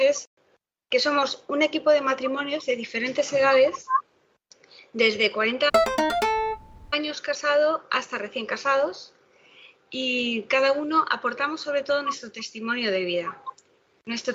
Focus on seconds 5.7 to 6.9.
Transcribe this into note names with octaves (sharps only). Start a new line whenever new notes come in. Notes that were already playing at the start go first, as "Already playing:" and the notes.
E5
C5
D#4
F5
A4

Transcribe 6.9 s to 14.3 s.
años casado hasta recién casados, y cada uno aportamos sobre todo nuestro testimonio de vida nuestro